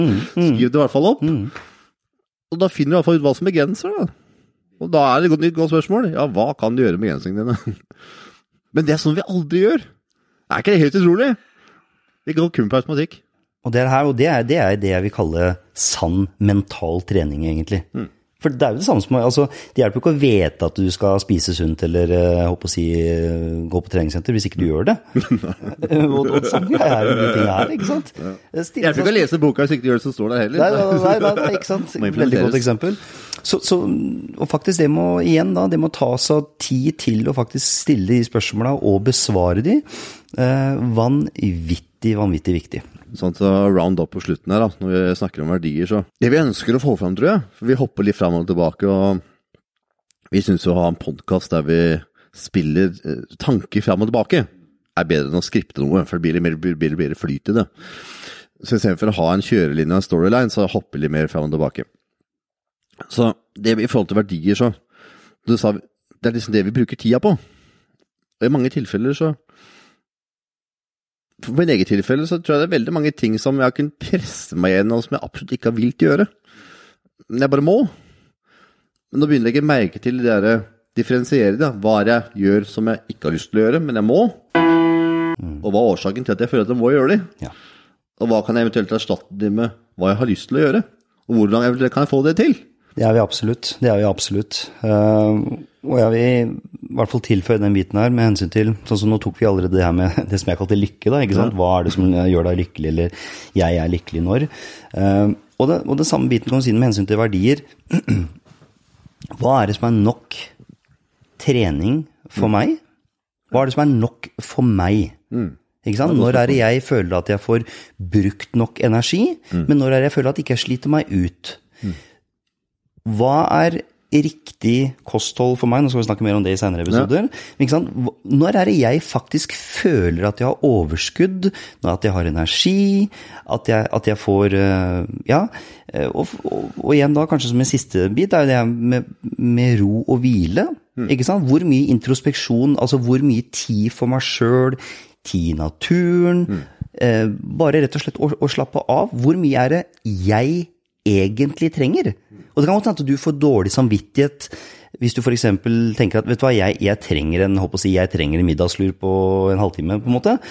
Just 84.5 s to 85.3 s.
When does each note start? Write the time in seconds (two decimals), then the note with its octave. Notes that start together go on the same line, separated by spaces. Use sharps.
84.55 E3 B4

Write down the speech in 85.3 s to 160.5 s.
Og hva er årsaken til at jeg føler at jeg må gjøre det? Ja. Og hva kan jeg eventuelt erstatte det med hva jeg har lyst til å gjøre? Og hvordan kan jeg få det til? Det er vi absolutt. Det er vi absolutt. Eh, og jeg vil i hvert fall tilføye den biten her med hensyn til sånn som Nå tok vi allerede det her med det som jeg kalte lykke. da, ikke sant? Hva er det som gjør deg lykkelig, eller jeg er lykkelig når? Eh, og, det, og det samme biten kan du si med hensyn til verdier. hva er det som er nok trening for meg? Hva er det som er nok for meg? Ikke sant? Når er det jeg føler at jeg får brukt nok energi, men når er det jeg føler at jeg ikke sliter meg ut? Hva er riktig kosthold for meg? Nå skal vi snakke mer om det i senere episoder. Sant? Når er det jeg faktisk føler at jeg har overskudd, at jeg har energi, at jeg, at jeg får eh, Ja. eh, Og, og, og igjen da, kanskje som en siste bit, er det her med, med ro og hvile. Ikke sant? Hvor mye introspeksjon, altså hvor mye tid for meg sjøl, tid i naturen. Eh, bare rett og slett å, å slappe av. Hvor mye er det jeg egentlig trenger? Og det kan godt hende at du får dårlig samvittighet hvis du f.eks. tenker at vet du hva, jeg, jeg trenger en håper å si, jeg trenger en middagslur på en halvtime, på en måte.